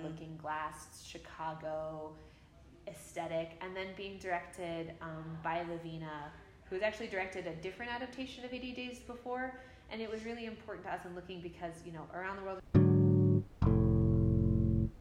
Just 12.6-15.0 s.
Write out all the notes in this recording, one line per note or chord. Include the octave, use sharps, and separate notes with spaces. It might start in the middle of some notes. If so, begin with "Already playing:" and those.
G#2 D3 F#3
F1 A2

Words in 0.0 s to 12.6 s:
looking glass Chicago aesthetic, and then being directed um, by Lavina, who's actually directed a different adaptation of 80 Days before. And it was really important to us in looking because, you know, Around the World